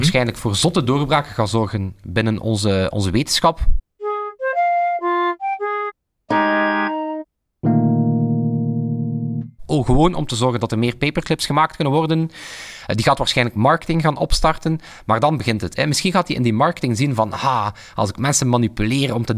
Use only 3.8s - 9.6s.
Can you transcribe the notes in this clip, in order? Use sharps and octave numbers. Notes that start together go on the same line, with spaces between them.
G#4
C5
F5
F4
G5
G#4
G#3 D#4 G4 A#5 G#6
A#2 D3 D#3 A3 A#3